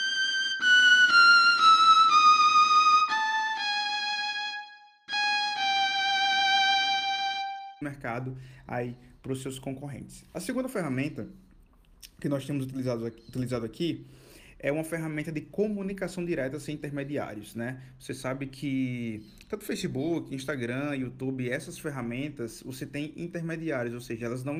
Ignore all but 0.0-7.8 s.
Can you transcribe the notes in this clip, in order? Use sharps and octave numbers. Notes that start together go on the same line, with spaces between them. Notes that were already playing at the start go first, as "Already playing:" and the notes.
Already playing: G6
F#6
F6
E6
D#6
A5
G#5
G#5
G5